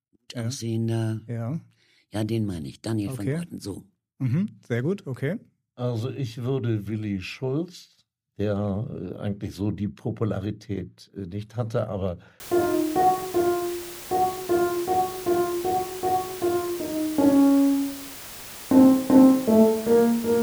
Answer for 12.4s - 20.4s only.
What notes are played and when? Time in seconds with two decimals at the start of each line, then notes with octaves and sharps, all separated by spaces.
12.51 F4
12.58 D#4
12.96 F#4
13.34 F4
14.11 F#4
14.49 F4
14.88 F#4
15.26 F4
15.64 F#4
16.03 F#4
16.42 F4
16.80 D#4
17.18 C#4
18.71 C4
19.10 C4
19.47 A3
19.86 A#3
20.24 A#3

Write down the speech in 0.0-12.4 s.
Gut aussehender. Ja. Ja, den meine ich. Daniel okay. van Beuten, so. Mhm, sehr gut, okay. Also ich würde Willi Schulz, der äh, eigentlich so die Popularität äh, nicht hatte, aber